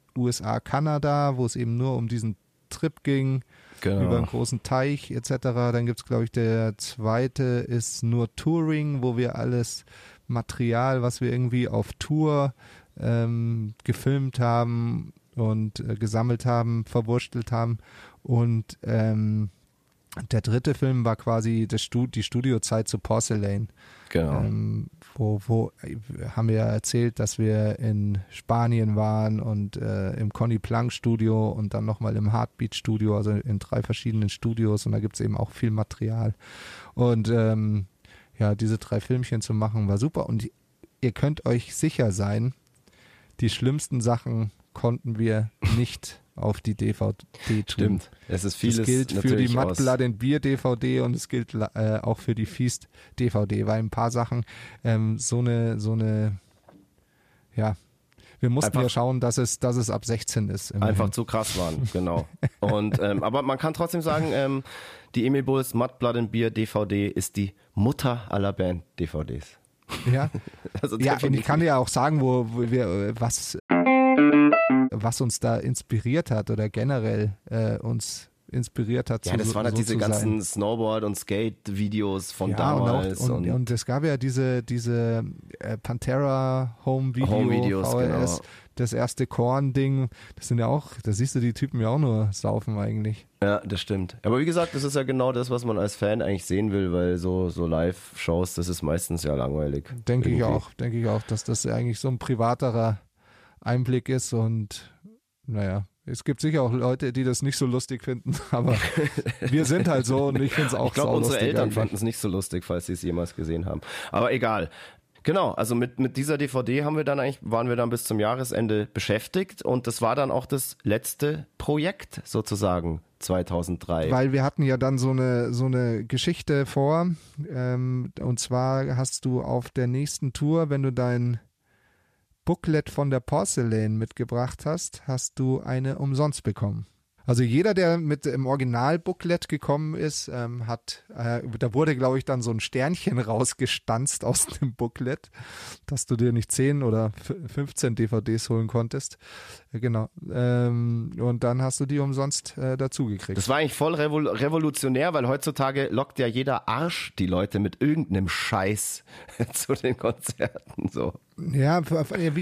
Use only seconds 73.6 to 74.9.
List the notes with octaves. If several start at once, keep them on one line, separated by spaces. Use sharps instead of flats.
F2
C4
D3
D3
E5
C3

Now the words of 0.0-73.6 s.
USA-Kanada, wo es eben nur um diesen Trip ging, genau. über einen großen Teich etc. Dann gibt's glaube ich, der zweite ist nur Touring, wo wir alles Material, was wir irgendwie auf Tour ähm, gefilmt haben und äh, gesammelt haben, verwurstelt haben. Und ähm, der dritte Film war quasi das Stud die Studiozeit zu Porcelain. Genau. Ähm, wo, wo haben wir erzählt, dass wir in Spanien waren und äh, im Conny Plank Studio und dann nochmal im Heartbeat Studio, also in drei verschiedenen Studios und da gibt's eben auch viel Material. Und ähm, ja, diese drei Filmchen zu machen, war super. Und ihr könnt euch sicher sein, die schlimmsten Sachen konnten wir nicht auf die DVD tun. Stimmt. Es ist vieles. Das gilt für die Blood and Beer DVD und es gilt äh, auch für die Feast DVD, weil ein paar Sachen ähm, so eine so eine ja wir mussten einfach, ja schauen, dass es, dass es ab 16 ist. Immerhin. Einfach zu krass waren, genau. Und ähm, aber man kann trotzdem sagen, ähm, die Emil Bulls Mud Blood and Beer DVD ist die Mutter aller Band DVDs. Ja, also ja und ich kann dir ja auch sagen, wo, wo wir, was,